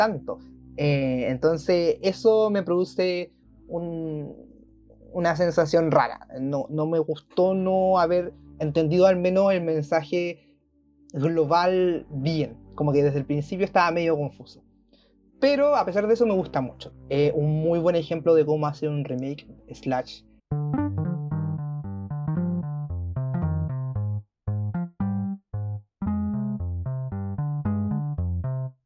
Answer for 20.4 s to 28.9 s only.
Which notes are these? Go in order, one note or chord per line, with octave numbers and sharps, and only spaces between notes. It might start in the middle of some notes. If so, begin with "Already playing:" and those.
D3
C4
G2 D4
D#3
D3 F3
G2 D#3
D3
G2
D3
D#3
G2 F3
D3
F2
C3
F3
F2 D#3
C3
G#2
G#2
F3
G#2 G3
G#2
G3
F2 G#3
C3
F2
C3
G2
D3
G2 G#3
D3
F2
C3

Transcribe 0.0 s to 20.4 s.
tanto. Eh, entonces, eso me produce una sensación rara. No, no me gustó no haber entendido al menos el mensaje global bien. Como que desde el principio estaba medio confuso. Pero a pesar de eso me gusta mucho. Es un muy buen ejemplo de cómo hacer un remake slash